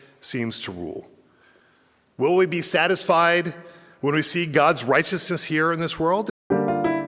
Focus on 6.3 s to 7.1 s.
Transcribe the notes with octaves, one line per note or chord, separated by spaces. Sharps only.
D3 G3 A#3 G4
F4
E4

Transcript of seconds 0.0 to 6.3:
seems to rule. Will we be satisfied when we see God's righteousness here in this world?